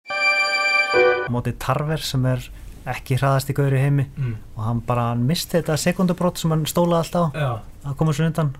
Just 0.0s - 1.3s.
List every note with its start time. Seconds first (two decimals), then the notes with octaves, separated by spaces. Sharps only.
0.10 D5 G5 D7
0.94 F#4 B4